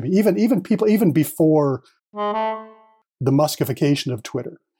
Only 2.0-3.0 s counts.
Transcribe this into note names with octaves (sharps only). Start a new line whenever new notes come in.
G#3
A3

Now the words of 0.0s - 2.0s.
be. Even even people even before